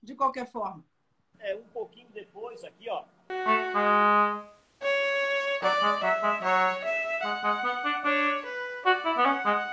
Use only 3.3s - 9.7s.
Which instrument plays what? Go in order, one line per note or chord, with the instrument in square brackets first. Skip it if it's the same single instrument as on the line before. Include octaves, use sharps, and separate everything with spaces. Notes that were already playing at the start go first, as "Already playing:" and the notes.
Already playing: [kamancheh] F#4
[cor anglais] A3
G#3
[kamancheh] C#5
[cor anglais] F#3 [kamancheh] D5
[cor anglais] G#3
[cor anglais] F#3 [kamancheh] E5
[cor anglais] G#3
[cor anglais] F#3 [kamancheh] C#5
[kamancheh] E5
[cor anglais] G#3 [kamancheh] F#5
[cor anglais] G#3
B3
D4
[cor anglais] D4 [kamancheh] C#5
[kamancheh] B4
[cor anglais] F#4 [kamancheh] D5
[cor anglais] E4
B3
[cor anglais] C#4 [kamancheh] F#5
[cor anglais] G#3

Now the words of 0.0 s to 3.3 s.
De qualquer forma. É, um pouquinho depois aqui, ó.